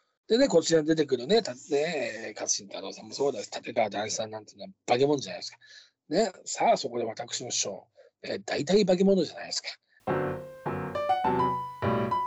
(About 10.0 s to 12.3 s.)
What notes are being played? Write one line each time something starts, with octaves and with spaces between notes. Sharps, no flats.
G1 F#2 D3 F#3 C5
G1 F#2 F#3
D5
F#5
E2 C3 F#3 A5
B5
B1 A2 G3
B5